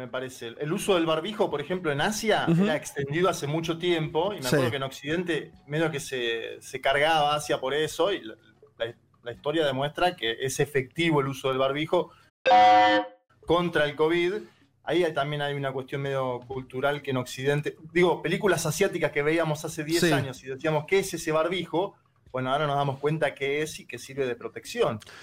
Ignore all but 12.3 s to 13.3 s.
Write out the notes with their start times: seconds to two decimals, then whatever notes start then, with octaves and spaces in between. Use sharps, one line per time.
12.47 C5 F#5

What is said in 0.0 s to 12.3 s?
Me parece. El uso del barbijo, por ejemplo, en Asia, era extendido hace mucho tiempo. Y me acuerdo que en Occidente, medio que se, cargaba Asia por eso. Y la historia demuestra que es efectivo el uso del barbijo